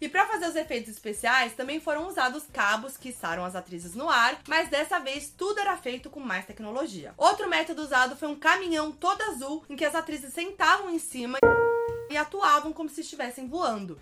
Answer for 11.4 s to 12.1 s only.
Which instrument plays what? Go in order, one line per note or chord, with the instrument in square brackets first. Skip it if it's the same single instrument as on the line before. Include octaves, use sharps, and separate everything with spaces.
[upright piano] A#4